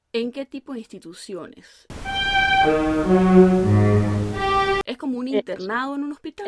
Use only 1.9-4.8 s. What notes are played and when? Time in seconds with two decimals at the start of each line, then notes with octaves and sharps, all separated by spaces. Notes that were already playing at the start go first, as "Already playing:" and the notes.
2.09 G5
2.66 D#3
3.06 F#3
3.62 G#2
4.34 G4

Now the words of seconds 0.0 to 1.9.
¿En qué tipo de instituciones?